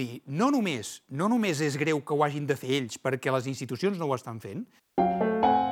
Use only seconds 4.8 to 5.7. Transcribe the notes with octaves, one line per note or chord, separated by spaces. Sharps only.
F#3 F5 G5
A3
C4 F#5 G#5